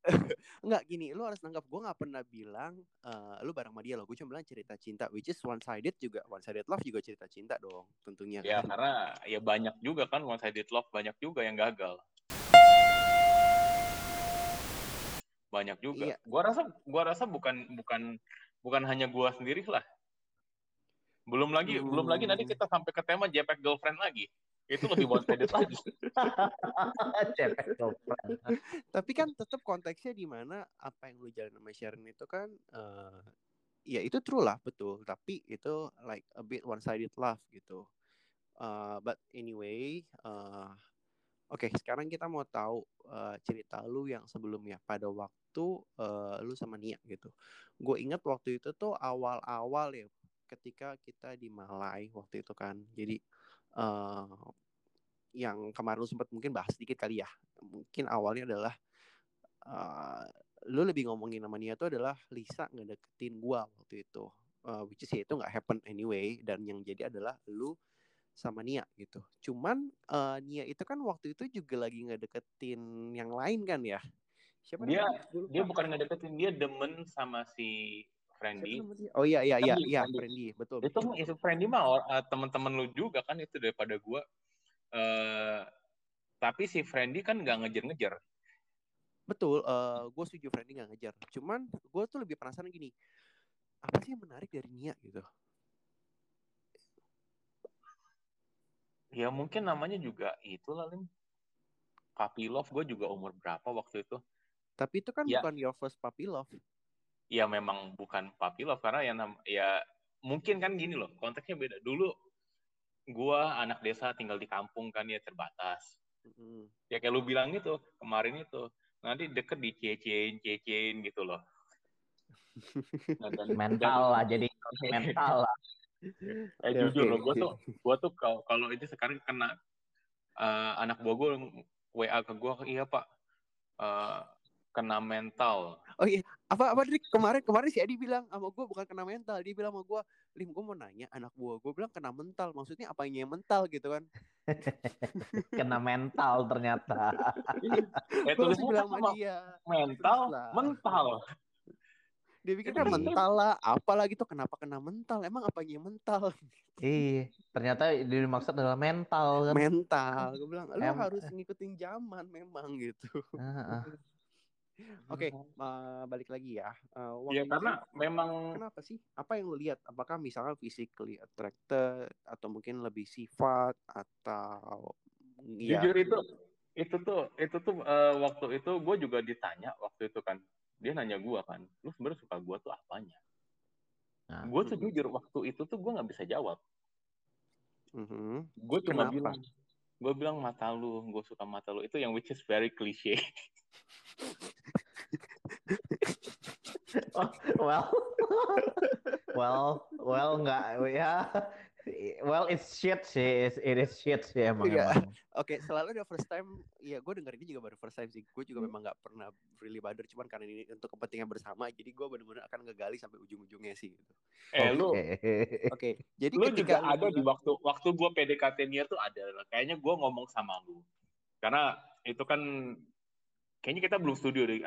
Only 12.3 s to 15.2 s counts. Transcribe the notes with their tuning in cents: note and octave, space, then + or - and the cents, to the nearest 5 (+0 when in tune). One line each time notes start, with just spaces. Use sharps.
F5 -5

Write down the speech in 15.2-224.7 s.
banyak juga. Iya. Gua rasa, gua rasa bukan bukan bukan hanya gua sendiri lah. Belum lagi, hmm. belum lagi nanti kita sampai ke tema JPEG girlfriend lagi itu lebih one sided lagi. Tapi kan tetap konteksnya di mana apa yang lu jalan sama Sharon itu kan uh, ya itu true lah betul, tapi itu like a bit one sided love gitu. Uh, but anyway, uh, oke okay, sekarang kita mau tahu uh, cerita lu yang sebelumnya pada waktu uh, lu sama Nia gitu. Gue ingat waktu itu tuh awal-awal ya ketika kita di Malai waktu itu kan. Jadi uh, yang kemarin lu sempat mungkin bahas sedikit kali ya. Mungkin awalnya adalah uh, lu lebih ngomongin nama Nia itu adalah Lisa ngedeketin gua waktu itu. Uh, which is ya itu nggak happen anyway dan yang jadi adalah lu sama Nia gitu. Cuman uh, Nia itu kan waktu itu juga lagi ngedeketin yang lain kan ya. Siapa dia dia bukan ngedeketin dia demen sama si Friendly. Oh iya iya iya iya Friendly betul. Itu itu Friendly mah uh, teman-teman lu juga kan itu daripada gua Uh, tapi si Friendly kan nggak ngejar-ngejar. Betul, uh, gue setuju Friendly nggak ngejar. Cuman gue tuh lebih penasaran gini, apa sih yang menarik dari Nia gitu? Ya mungkin namanya juga itu lah Lim. Puppy Love gue juga umur berapa waktu itu. Tapi itu kan ya. bukan your first puppy love. Ya memang bukan puppy love karena yang ya mungkin kan gini loh konteksnya beda. Dulu gua anak desa tinggal di kampung kan ya terbatas. Mm. Ya kayak lu bilang itu kemarin itu nanti deket di cecein cecein gitu loh. Nah, dan, mental dan, lah jadi mental lah. eh Ya, jujur loh, gue tuh gue tuh kalau kalau ini sekarang kena eh, anak buah gue WA ke gue, iya pak, eh, kena mental. Oh iya, apa apa Drik? Kemarin kemarin si Edi bilang sama gue bukan kena mental, dia bilang sama gue, Lim gue mau nanya anak buah gue bilang kena mental, maksudnya apanya yang mental gitu kan? Kena mental ternyata. Eh tulisnya bilang sama dia, mental, Terus lah. mental. dia pikir kan mental lah, apalagi tuh kenapa kena mental? Emang apanya yang mental? Iya, ternyata yang dimaksud adalah mental kan. mental, gue bilang lu Em- harus ngikutin zaman memang gitu. Heeh. Oke, eh, balik lagi ya. Eh, waktu Iya itu karena memang Kenapa sih? Apa yang lu lihat? Apakah misalnya physically attracted atau mungkin lebih sifat atau ya jujur itu itu tuh itu tuh eh, waktu itu gue juga ditanya waktu itu kan dia nanya gue kan, lu sebenarnya suka gue tuh apanya? Nah. Gue tuh jujur waktu itu tuh gue nggak bisa jawab. Mhm. Gue cuma Kenapa? bilang, gue bilang mata lu, gue suka mata lu. Itu yang which is very cliche. Oh, well, well, well, enggak ya. Well, it's shit sih, It's- it is shit sih emang Iya. emang. Oke, selalu ada first time. Ya, gue denger ini juga baru first time sih. Gue juga memang nggak pernah really bother, cuman karena ini untuk kepentingan bersama, jadi gue benar-benar akan ngegali sampai ujung-ujungnya sih. Gitu. eh lu, Oke. Oke, jadi lu ketika juga lu ada di waktu waktu gue PDKT Nia tuh ada. Kayaknya gue ngomong sama lu. Karena itu kan kayaknya kita belum studio deh.